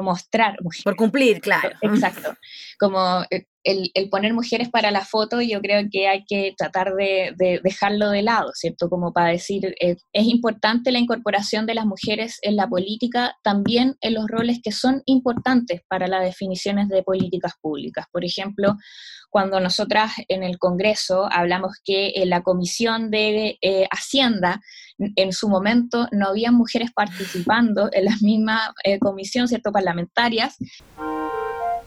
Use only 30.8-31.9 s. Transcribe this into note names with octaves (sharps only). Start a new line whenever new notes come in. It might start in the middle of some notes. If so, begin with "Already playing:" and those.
D#4 A#4 C5 G5
A4
F5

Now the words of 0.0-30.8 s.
mostrar. Por cumplir, claro. Exacto. Como el, poner mujeres para la foto, yo creo que hay que tratar de, dejarlo de lado, ¿cierto? Como para decir, eh, es importante la incorporación de las mujeres en la política, también en los roles que son importantes para las definiciones de políticas públicas. Por ejemplo, cuando nosotras en el Congreso hablamos que en la Comisión de eh, Hacienda, en su momento no había mujeres participando en la misma eh, comisión, ¿cierto?, parlamentarias,